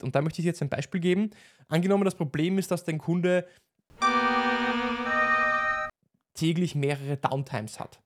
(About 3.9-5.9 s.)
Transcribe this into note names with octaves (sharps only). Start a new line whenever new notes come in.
A#3 B3 G4 D#5 G5 D6
D#5 G5 E6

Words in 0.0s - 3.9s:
Und da möchte ich jetzt ein Beispiel geben. Angenommen, das Problem ist, dass dein Kunde